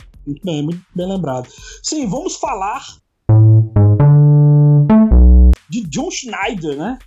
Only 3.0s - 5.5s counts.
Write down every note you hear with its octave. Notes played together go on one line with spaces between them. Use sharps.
A2
G#2
D3
A3
B1